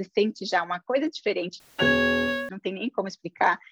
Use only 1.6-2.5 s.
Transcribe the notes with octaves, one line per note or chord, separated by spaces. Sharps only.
E1 C#5 G#6 F7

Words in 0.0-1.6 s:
sente já uma coisa diferente,